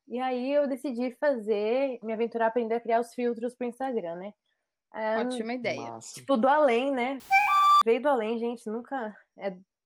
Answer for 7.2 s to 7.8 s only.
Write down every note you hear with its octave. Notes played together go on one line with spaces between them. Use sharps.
G5
G#5
D6